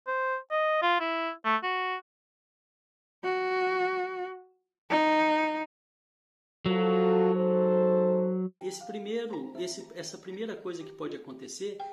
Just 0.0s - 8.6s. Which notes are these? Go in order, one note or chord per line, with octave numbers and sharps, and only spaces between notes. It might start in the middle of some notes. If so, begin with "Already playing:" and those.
C5
D#5
F4
E4
A3
F#4
F#4
D#4
F3 F#3 F#4 A4
G#2 A4 C5